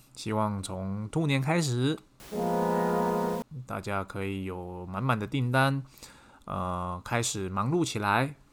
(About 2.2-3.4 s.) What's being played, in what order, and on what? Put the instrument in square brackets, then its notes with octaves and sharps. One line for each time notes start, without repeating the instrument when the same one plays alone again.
[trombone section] F3 G#3 A#3 B3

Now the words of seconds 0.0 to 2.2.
希望从兔年开始，